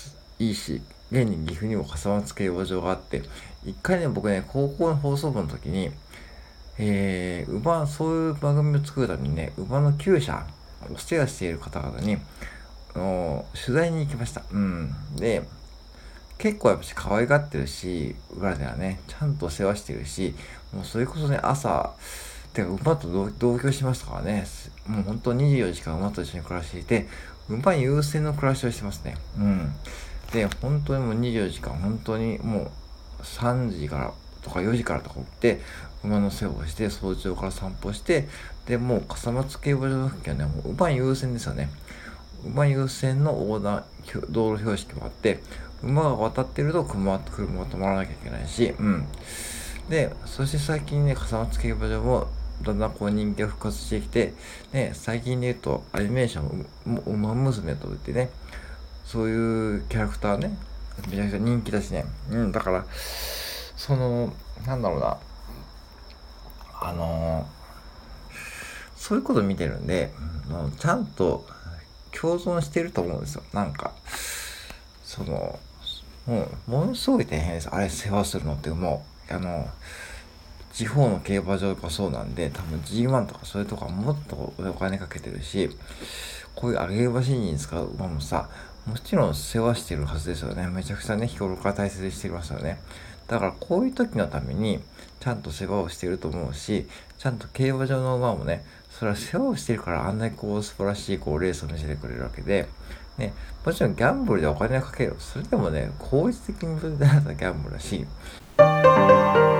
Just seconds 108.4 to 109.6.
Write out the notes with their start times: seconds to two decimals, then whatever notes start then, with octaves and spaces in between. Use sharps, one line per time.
108.59 D#3 D5
108.84 C5
108.96 G2
109.09 C5
109.34 D#3 A#4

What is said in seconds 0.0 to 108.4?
いいし、現に岐阜にも笠松競馬場があって、一回ね、僕ね、高校の放送部の時に、えー、馬、そういう番組を作るためにね、馬の厩舎、お世話している方々に、あの取材に行きました。うん。で、結構やっぱし可愛がってるし、裏ではね、ちゃんと世話してるし、もうそれこそね、朝、てか馬と同居しましたからね、もう本当24時間馬と一緒に暮らしていて、馬優先の暮らしをしてますね。うん。で、本当にもう24時間、本当にも う3時からとか4時からとか起きて、馬の世話をして、早朝から散歩して、で、もう笠松競馬場の付近はね、もう馬優先ですよね。馬優先の横断、道路標識もあって、馬が渡ってると車車が止まらなきゃいけないし、うん。で、そして最近ね、笠松競馬場もだんだんこう人気が復活してきて、ね、最近で言うとアニメーション、ウマ娘と言ってね、そういうキャラクターね、めちゃくちゃ人気だしね。うん、だから、その、なんだろうな、あのそういうこと見てるんで、うん、ちゃんと共存してると思うんですよ。なんか、その、もう、ものすごい大変です。あれ世話するのってもう、あの、地方の競馬場がそうなんで、多分 G1 とかそれとかもっとお金かけてるし、こういう上げ馬シーンに使う馬もさ、もちろん世話してるはずですよね。めちゃくちゃね、日頃から大切にしてますよね。だからこういう時のために、ちゃんと世話をしてると思うし、ちゃんと競馬場の馬もね、それは世話をしてるからあんなにこう素晴らしいこうレースを見せてくれるわけで、ね、もちろんギャンブルでお金をかける。それでもね、効率的に分断ったギャンブルだし、